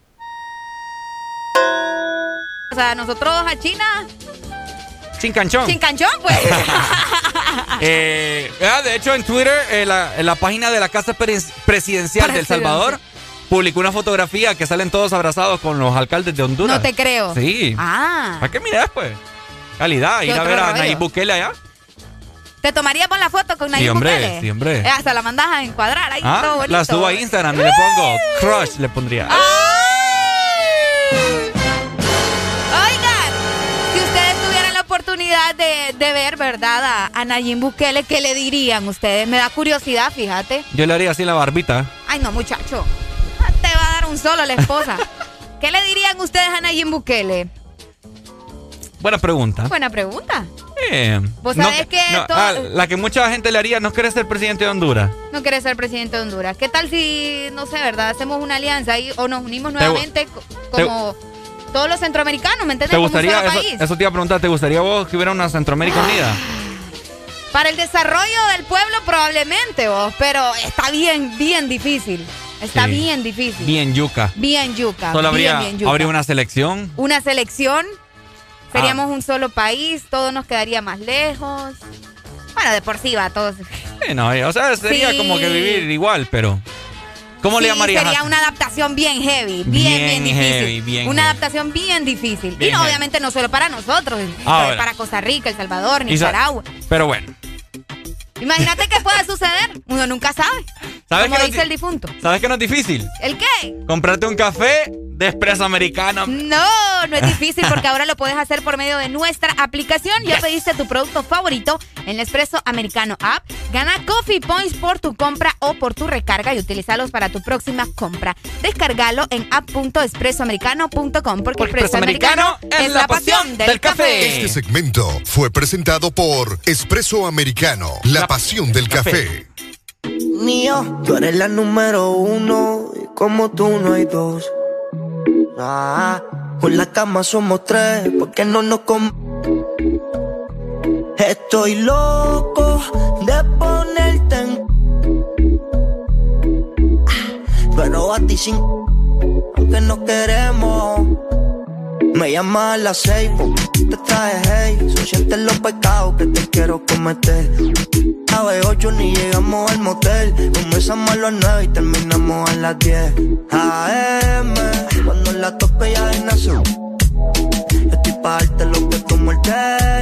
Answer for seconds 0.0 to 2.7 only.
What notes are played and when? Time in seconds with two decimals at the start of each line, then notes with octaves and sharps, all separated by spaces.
0.20 A#5
1.55 F#3 E4 C5 F#6 G#6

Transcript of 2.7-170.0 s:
O sea, nosotros a China, Chincanchón. chincanchón, pues. Eh, ah, de hecho, en Twitter, eh, la, en la página de la Casa Pres- Presidencial del Presidencial. Salvador publicó una fotografía que salen todos abrazados con los alcaldes de Honduras. no te creo. Sí. Ah. ¿Para qué miras, pues? Calidad, ¿Qué ir a ver a? Nayib Bukele allá. ¿Te tomaría por la foto con Nayib hombre, Bukele? sí, hombre. Eh, hasta la mandas a encuadrar ahí, todo Ah, bonito. la subo a Instagram y le pongo crush, le pondría. Oigan, si ustedes tuvieran la oportunidad de, de ver, ¿verdad? A, a Nayib Bukele, ¿qué le dirían ustedes? Me da curiosidad, fíjate. Yo le haría así la barbita. Ay, no, muchacho. Un solo la esposa. ¿Qué le dirían ustedes a Nayib Bukele? Buena pregunta. Buena pregunta. Eh, Vos no sabés que no, todo- ah, la que mucha gente le haría, ¿no querés ser presidente de Honduras? No quieres ser presidente de Honduras. ¿Qué tal si, no sé, verdad, hacemos una alianza ahí o nos unimos Te- nuevamente co- como todos los centroamericanos, ¿me entiendes? ¿Te Como un gustaría, eso, país. eso te iba a preguntar, ¿te gustaría vos que hubiera una Centroamérica unida? Para el desarrollo del pueblo probablemente vos, pero está bien, bien difícil. Está Sí. bien difícil. Bien yuca. Bien yuca. Solo habría, bien, bien yuca. habría una selección. Una selección, Ah. seríamos un solo país, todo nos quedaría más lejos. Bueno, de por sí va, todos. No, o sea, sería Sí. como que vivir igual, pero... ¿Cómo le llamarías? Sería una adaptación bien heavy, bien, Bien bien, difícil. heavy, bien una heavy. adaptación bien difícil. Bien y no, obviamente no solo para nosotros, Ah, para- bueno. para Costa Rica, El Salvador, Nicaragua. Pero bueno, Imagínate qué puede suceder. Uno nunca sabe. ¿Sabes Como dice el difunto. ¿sabes que no es difícil? ¿El qué? Comprarte un café de espresso americano. No, no es difícil porque ahora lo puedes hacer por medio de nuestra aplicación. Ya pediste tu producto favorito en la Espresso Americano App. Gana Coffee Points por tu compra o por tu recarga y utilizalos para tu próxima compra. Descargalo en app.espressoamericano.com porque Espresso Americano es la pasión del café. Este segmento fue presentado por Espresso Americano, la, pasión del café. Mío, tú eres la número uno y como tú no hay dos. Ah, con la cama somos tres, porque no nos com Estoy loco de ponerte en. Pero a ti sin. Aunque no queremos. Me llamas a las seis, te traje hey. Son siete los pecados que te quiero cometer. Las ocho ni llegamos al motel. Comenzamos a las nueve y terminamos a las diez. AM, cuando la toque ya es nació. Yo estoy pa' darte lo que tú me.